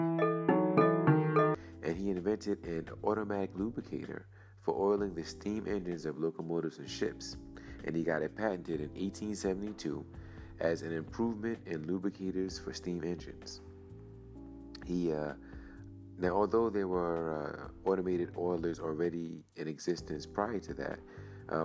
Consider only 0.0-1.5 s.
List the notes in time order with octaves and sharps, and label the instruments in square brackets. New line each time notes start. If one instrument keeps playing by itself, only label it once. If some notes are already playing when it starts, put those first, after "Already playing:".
Already playing: [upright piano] E3
[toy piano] A4 D#5
[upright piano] F#3 [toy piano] D#4
[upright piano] E3 [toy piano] A4 D#5
[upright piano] D#3 [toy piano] D#4
[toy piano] A4 D#5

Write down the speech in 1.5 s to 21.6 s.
and he invented an automatic lubricator for oiling the steam engines of locomotives and ships, and he got it patented in 1872 as an improvement in lubricators for steam engines. He uh, now, although there were uh, automated oilers already in existence prior to that, uh,